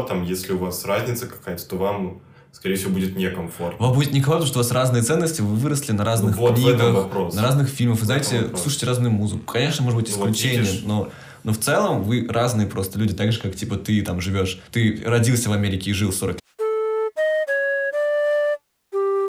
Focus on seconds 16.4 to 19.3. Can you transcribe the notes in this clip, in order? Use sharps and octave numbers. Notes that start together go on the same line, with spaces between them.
A4
D#5
C#5
D5
G4